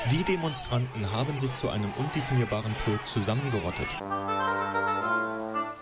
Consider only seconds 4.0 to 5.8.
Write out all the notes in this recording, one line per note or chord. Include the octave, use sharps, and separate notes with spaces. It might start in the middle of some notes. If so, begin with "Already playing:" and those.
Already playing: G2
G4
A4
C5
A#4
A4
A#4
A4
A2 F4
D4